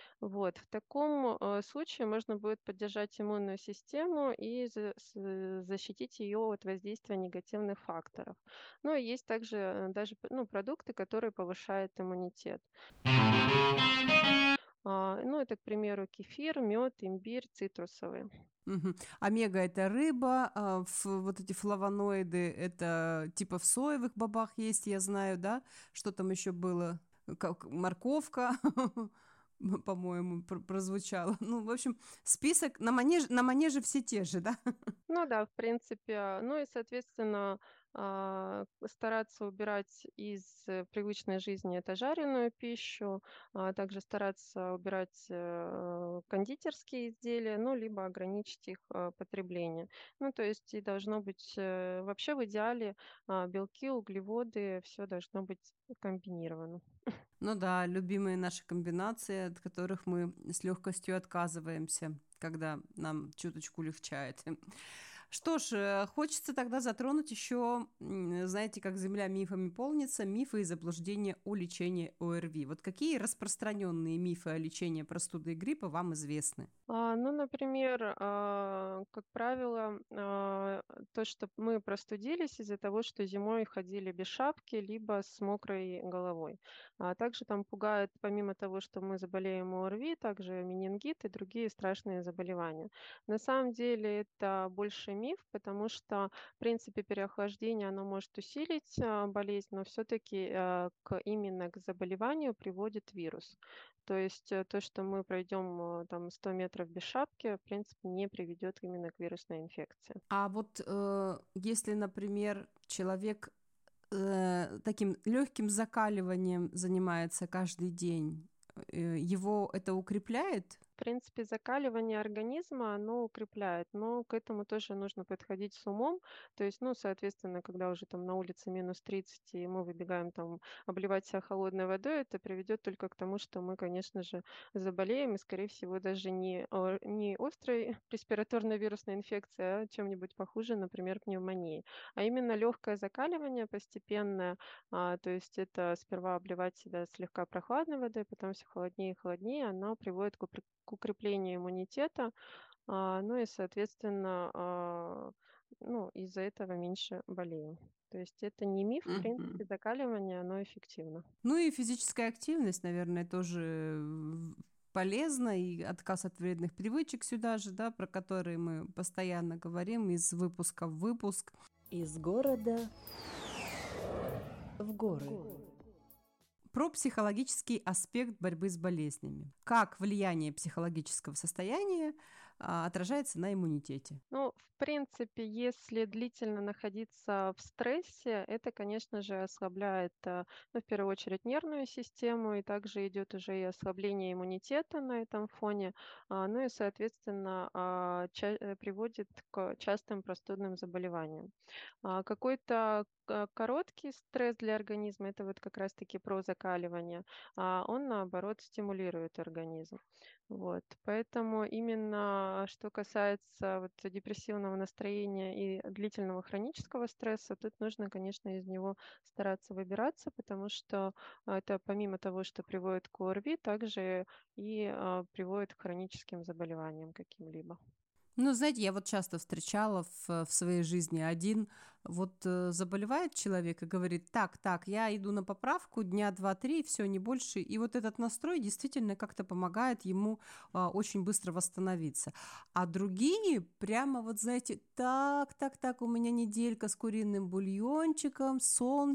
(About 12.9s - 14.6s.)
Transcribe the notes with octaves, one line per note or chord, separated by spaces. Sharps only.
C3
A2
C3
C#3
C4
D#4
C#4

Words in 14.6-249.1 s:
А, ну, это, к примеру, кефир, мед, имбирь, цитрусовые. Угу. Омега это рыба, а в, вот эти флавоноиды это типа в соевых бобах есть, я знаю, да? Что там еще было? Как морковка. по-моему, пр- прозвучало. Ну, в общем, список на манеже, на манеже все те же, да? Ну да, в принципе. Ну и, соответственно, а, стараться убирать из э, привычной жизни это жареную пищу, а также стараться убирать э, кондитерские изделия, ну, либо ограничить их а, потребление. Ну, то есть и должно быть э, вообще в идеале белки, углеводы, все должно быть комбинировано. Ну да, любимые наши комбинации, от которых мы с легкостью отказываемся когда нам чуточку легчает. Что ж, э, хочется тогда затронуть еще, знаете, как земля мифами полнится, мифы и заблуждения о лечении ОРВИ. Вот какие распространенные мифы о лечении простуды и гриппа вам известны? А, ну, например, а, как правило, а, то, что мы простудились из-за того, что зимой ходили без шапки, либо с мокрой головой. А также там пугает, помимо того, что мы заболеем ОРВИ, также менингит и другие страшные заболевания заболевания. На самом деле это больше миф, потому что, в принципе, переохлаждение, оно может усилить а, болезнь, но все-таки а, к, именно к заболеванию приводит вирус. То есть э, то, что мы пройдем а, там 100 метров без шапки, в принципе, не приведет именно к вирусной инфекции. А вот э, если, например, человек э, таким легким закаливанием занимается каждый день, э, его это укрепляет? Принципе, закаливание организма, оно укрепляет, но к этому тоже нужно подходить с умом. То есть, ну, соответственно, когда уже там на улице минус 30, и мы выбегаем там обливать себя холодной водой, это приведет только к тому, что мы, конечно же, заболеем, и, скорее всего, даже не, не острой респираторной вирусной инфекцией, а чем-нибудь похуже, например, пневмонией. А именно легкое закаливание постепенное, а, то есть это сперва обливать себя слегка прохладной водой, потом все холоднее и холоднее, оно приводит к к укреплению иммунитета, а, ну и, соответственно, а, ну, из-за этого меньше болеем. То есть это не миф, в принципе, закаливание, оно эффективно. Ну и физическая активность, наверное, тоже полезно, и отказ от вредных привычек сюда же, да, про которые мы постоянно говорим из выпуска в выпуск. Из города в горы про психологический аспект борьбы с болезнями. Как влияние психологического состояния а, отражается на иммунитете? Ну, в принципе, если длительно находиться в стрессе, это, конечно же, ослабляет, э, ну, в первую очередь, нервную систему, и также идет уже и ослабление иммунитета на этом фоне, а, ну и, соответственно, а, э, приводит к частым простудным заболеваниям. Какой-то короткий стресс для организма, это вот как раз-таки про закаливание, а он, наоборот, стимулирует организм. Вот. Поэтому именно что касается вот депрессивного настроения и длительного хронического стресса, тут нужно, конечно, из него стараться выбираться, потому что это помимо того, что приводит к ОРВИ, также и а, приводит к хроническим заболеваниям каким-либо. Ну, знаете, я вот часто встречала в, в своей жизни один, вот э, заболевает человек и говорит, так, так, я иду на поправку дня два-три, все, не больше, и вот этот настрой действительно как-то помогает ему э, очень быстро восстановиться. А другие прямо вот, знаете, так, так, так, у меня неделька с куриным бульончиком, сон,